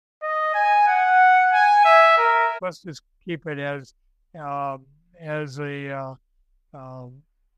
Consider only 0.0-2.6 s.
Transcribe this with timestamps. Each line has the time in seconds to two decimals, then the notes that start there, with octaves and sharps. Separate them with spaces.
0.23 D#5
0.54 G#5
0.87 F#5
1.53 G#5
1.85 E5
2.18 A#4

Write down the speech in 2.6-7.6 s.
Let's just keep it as um, as a. Uh, um,